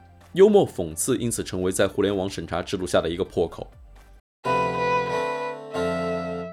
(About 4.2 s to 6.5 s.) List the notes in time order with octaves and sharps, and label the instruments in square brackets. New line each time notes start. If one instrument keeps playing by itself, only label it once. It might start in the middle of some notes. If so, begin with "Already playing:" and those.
[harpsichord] D2 C3 F3 B3 [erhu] B4
[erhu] B4
[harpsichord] D3 A3 C4 [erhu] B4
[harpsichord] F2 D3 F3 C4 F4 [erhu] E5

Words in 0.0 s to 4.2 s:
幽默讽刺因此成为在互联网审查制度下的一个破口。